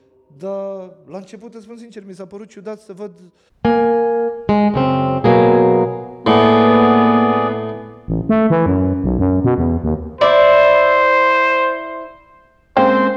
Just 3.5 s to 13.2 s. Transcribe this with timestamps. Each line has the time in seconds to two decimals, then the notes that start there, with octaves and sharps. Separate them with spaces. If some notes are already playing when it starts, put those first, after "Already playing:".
3.65 A#3 G#5
4.49 G#3
4.74 F#2 C#3 C4
5.24 B2 F#3 A#3 G#4
6.27 A2 A#3 B3 G#4 D5
8.08 A1
8.29 A3
8.50 E3
8.66 F#2
9.04 B1
9.19 F#2
9.44 B2
9.58 E2
9.84 D#2
10.21 E4 C5 D5
12.77 G#3 A#3 C4 C#4 G#4 C5 G5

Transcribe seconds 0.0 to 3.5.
dar la început, îți spun sincer, mi s-a părut ciudat să văd